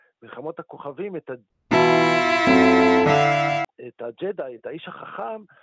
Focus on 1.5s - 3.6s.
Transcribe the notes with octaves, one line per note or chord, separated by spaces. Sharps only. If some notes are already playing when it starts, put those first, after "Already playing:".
B2 E3 E4 F4 A5
F#2 C4 A4
D3 E4 F5 F#5